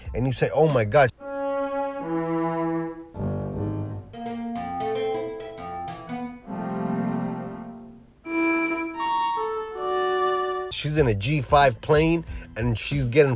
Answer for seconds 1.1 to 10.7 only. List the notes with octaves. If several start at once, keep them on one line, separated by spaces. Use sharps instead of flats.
C#4
E3
G1
G#1 G#2
A#3
A#3
F2
A3
C4
E4
E5
F2
E3
B3
C3 F3 G3 A3 A#3 C4
E4 D7
A#5 C#6
A4
F#4 D5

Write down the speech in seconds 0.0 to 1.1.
and you say, "Oh my God,